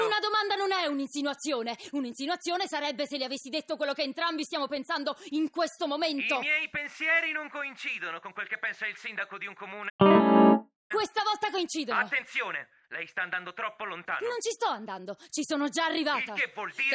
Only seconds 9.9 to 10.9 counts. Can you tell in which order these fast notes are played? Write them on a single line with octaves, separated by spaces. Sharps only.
G3 D#4 E4 A3 C#4